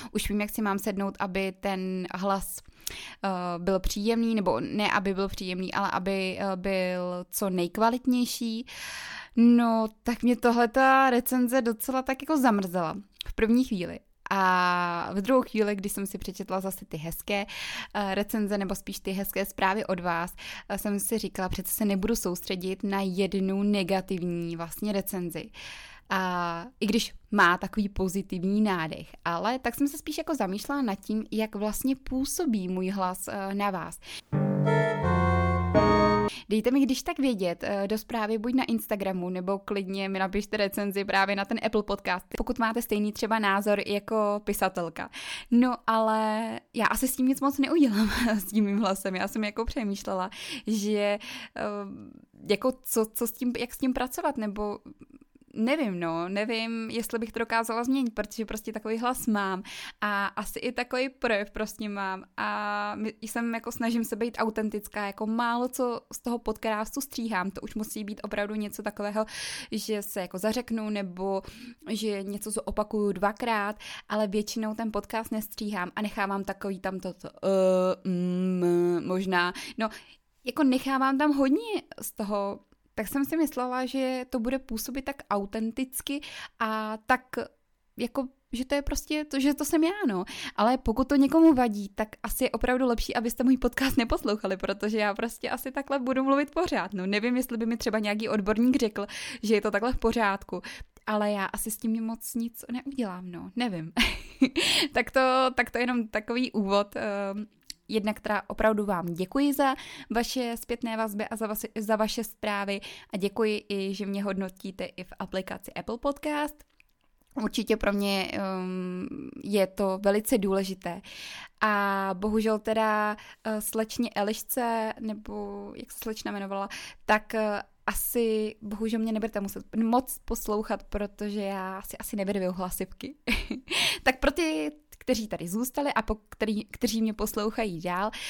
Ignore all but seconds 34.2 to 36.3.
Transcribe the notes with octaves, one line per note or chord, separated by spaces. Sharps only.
D3 G3
A4 A#4 E5
F2 F#4 C5
B1 G#3 D#4 A#5 C#6